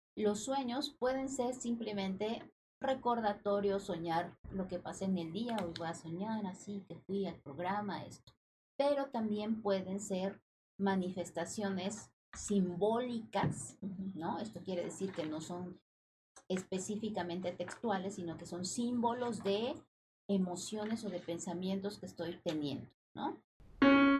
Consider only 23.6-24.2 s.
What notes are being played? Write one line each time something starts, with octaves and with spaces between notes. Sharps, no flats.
C#4